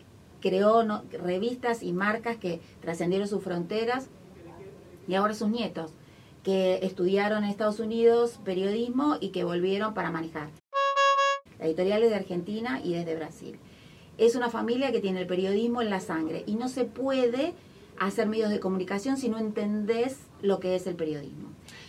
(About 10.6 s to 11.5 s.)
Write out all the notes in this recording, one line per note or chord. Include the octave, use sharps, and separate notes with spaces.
C#5
C#5
C#5